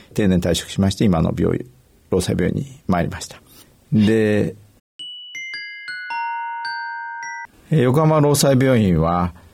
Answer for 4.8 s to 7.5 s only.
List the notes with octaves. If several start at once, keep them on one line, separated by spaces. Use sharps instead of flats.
F#7
C7
G#6
F#6
A#5
G6
B6